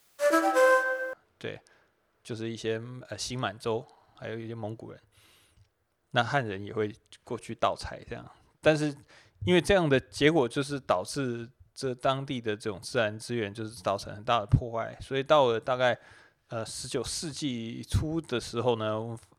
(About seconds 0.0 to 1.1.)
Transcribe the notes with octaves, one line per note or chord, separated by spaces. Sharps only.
D5
E4
G5
C5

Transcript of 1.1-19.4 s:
对，就是一些呃新满洲，还有一些蒙古人，那汉人也会过去盗采这样。但是因为这样的结果，就是导致这当地的这种自然资源就是造成很大的破坏，所以到了大概。呃，十九世纪初的时候呢，